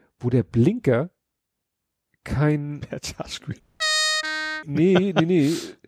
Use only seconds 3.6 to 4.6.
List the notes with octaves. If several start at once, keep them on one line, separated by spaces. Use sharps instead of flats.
D#5
D#4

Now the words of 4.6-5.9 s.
nee, nee, nee.